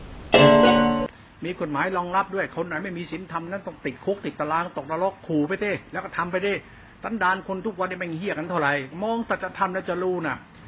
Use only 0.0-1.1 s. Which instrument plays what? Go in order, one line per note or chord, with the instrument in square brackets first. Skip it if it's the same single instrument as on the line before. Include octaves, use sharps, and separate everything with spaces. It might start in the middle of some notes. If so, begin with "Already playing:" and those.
[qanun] D3 D5 [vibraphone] A#3 C6 [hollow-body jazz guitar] G#4 C5 E5
[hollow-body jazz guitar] B4 C#5 F#5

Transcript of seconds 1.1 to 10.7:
มีกฎหมายรองรับด้วยคนไหนไม่มีศีลธรรมนั้นต้องติดคุกติดตารางตกนรกขู่ไปเต้แล้วก็ทำไปเต้ตันดานคนทุกวันนี่มันเหี้ยกันเท่าไหร่มองสัจธรรมแล้วจะรู้น่ะ